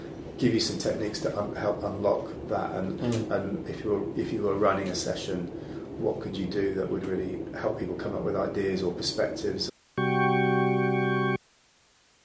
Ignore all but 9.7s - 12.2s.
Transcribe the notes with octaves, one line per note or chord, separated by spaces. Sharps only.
C3 G3 F#4 G5 C#6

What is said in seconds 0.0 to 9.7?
give you some techniques to un- help unlock that. And, Mm. and if you were if you were running a session, what could you do that would really help people come up with ideas or perspectives